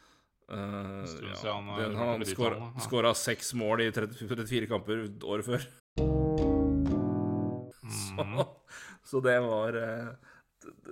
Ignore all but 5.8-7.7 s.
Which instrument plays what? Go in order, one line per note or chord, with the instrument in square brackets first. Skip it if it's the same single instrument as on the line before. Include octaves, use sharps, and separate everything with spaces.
[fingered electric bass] C2 [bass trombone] D#3
[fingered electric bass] G#1 D#2 C#4
[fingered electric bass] G#2 E3 D4 [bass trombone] B2